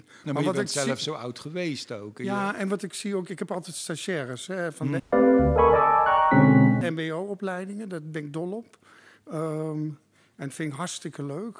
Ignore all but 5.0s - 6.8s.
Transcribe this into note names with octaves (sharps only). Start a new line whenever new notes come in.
A3 C4 G4 B4 D5 F5
D2
A4 A#4 D#5 G#5 B5 C#6
D5 D#5 G#5 A5 D6 E6
G5 A#5 C#6 F#6
B2 D3 G#3 C4 C#4 B6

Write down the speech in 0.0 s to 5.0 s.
Nou, maar, maar, je wat bent ik zelf zie... zo oud geweest ook. Ja, je... en wat ik zie ook... Ik heb altijd stagiaires hè, van hmm.